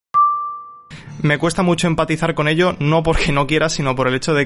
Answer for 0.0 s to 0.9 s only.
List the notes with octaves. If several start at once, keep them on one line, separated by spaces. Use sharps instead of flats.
D6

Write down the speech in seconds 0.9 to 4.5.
Me cuesta mucho empatizar con ello, no porque no quiera, sino por el hecho de